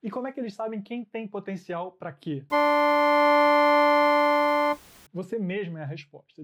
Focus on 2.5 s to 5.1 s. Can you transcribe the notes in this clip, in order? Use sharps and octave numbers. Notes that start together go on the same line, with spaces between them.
D4 C6